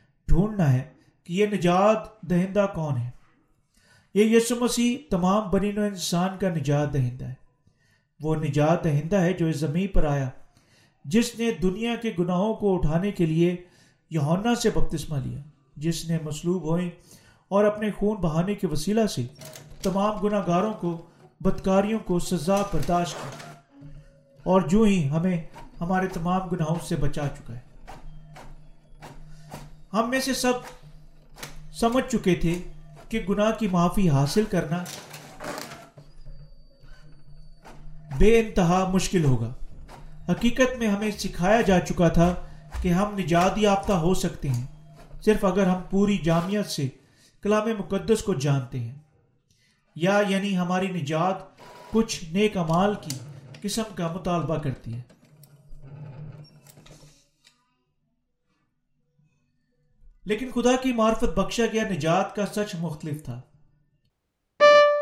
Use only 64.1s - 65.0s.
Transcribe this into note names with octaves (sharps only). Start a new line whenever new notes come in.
D5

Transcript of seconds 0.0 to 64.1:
ڈھونڈنا ہے کہ یہ نجات دہندہ کون ہے۔ یہ یسو مسیح تمام بنین و انسان کا نجات دہندہ ہے۔ وہ نجات دہندہ ہے جو اس زمین پر آیا، جس نے دنیا کے گناہوں کو اٹھانے کے لیے یونا سے بپتسمہ لیا، جس نے مصلوب ہوئے اور اپنے خون بہانے کے وسیلہ سے تمام گناہ گاروں کو، بدکاریوں کو سزا برداشت کی۔ اور جو ہی ہمیں ہمارے تمام گناہوں سے بچا چکا ہے۔ ہم میں سے سب سمجھ چکے تھے کہ گناہ کی معافی حاصل کرنا بے انتہا مشکل ہوگا۔ حقیقت میں ہمیں سکھایا جا چکا تھا کہ ہم نجات یافتہ ہو سکتے ہیں۔ صرف اگر ہم پوری جامعت سے کلام مقدس کو جانتے ہیں۔ یا یعنی ہماری نجات کچھ نیک امال کی قسم کا مطالبہ کرتی ہے۔ لیکن خدا کی معرفت بخشا گیا نجات کا سچ مختلف تھا۔